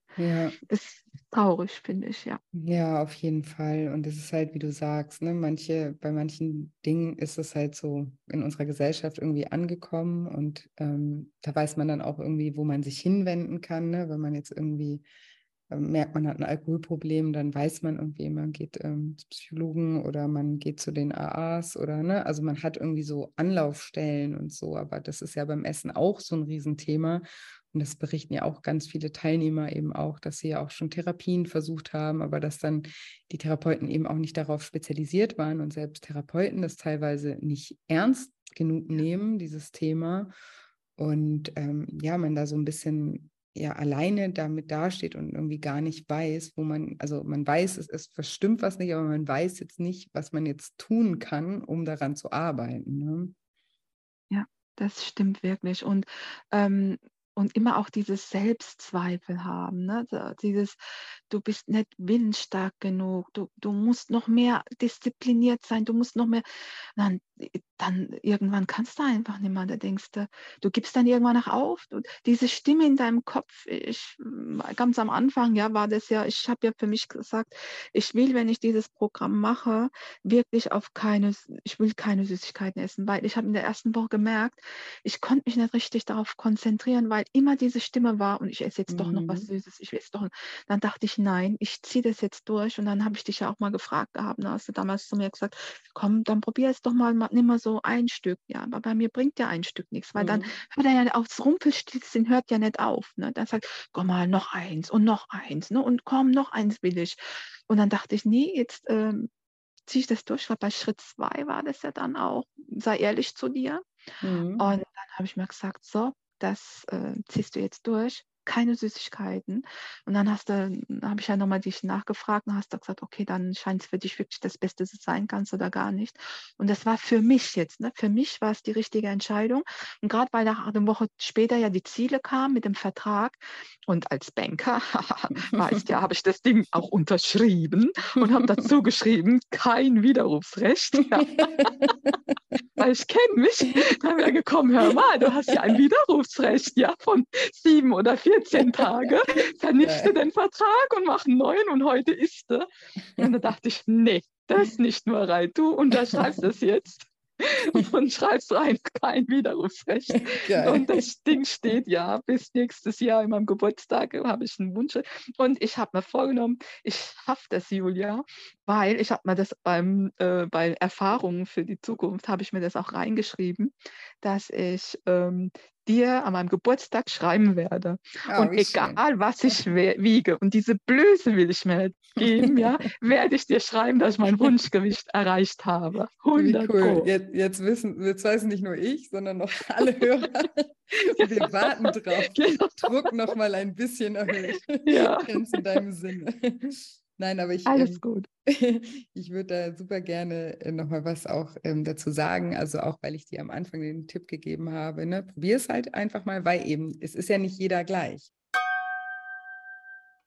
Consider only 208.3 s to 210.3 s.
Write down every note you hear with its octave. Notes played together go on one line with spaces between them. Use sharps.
F#5 C#6 D#6 G6